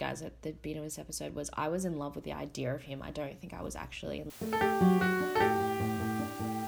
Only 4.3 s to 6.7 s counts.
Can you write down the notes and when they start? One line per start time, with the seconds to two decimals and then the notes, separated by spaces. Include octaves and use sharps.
4.41 A3
4.53 A4
4.61 A3 G4
4.81 F#3
5.01 F#3 F#4
5.20 D4
5.35 A4
5.40 A2 G4
5.60 A2
5.80 A2
6.00 A2
6.19 D4
6.39 A2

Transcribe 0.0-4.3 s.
guys at the beginning of this episode was I was in love with the idea of him. I don't think I was actually in